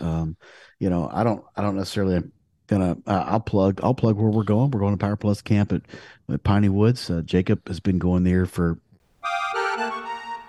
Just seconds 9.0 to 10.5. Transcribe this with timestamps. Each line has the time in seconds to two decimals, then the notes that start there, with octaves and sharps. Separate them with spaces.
9.24 F5 G5 D6 D#6
9.54 G4 A4 A#4 G5 F6 F#6
9.77 A3 A#3 A5 F#6
9.90 C#6
10.04 A#5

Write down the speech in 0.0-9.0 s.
Um, you know, I don't, I don't necessarily gonna. Uh, I'll plug, I'll plug where we're going. We're going to Power Plus Camp at, at Piney Woods. Uh, Jacob has been going there for